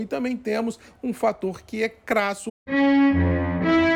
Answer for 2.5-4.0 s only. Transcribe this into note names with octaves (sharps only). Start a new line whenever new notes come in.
C#4
F2
E4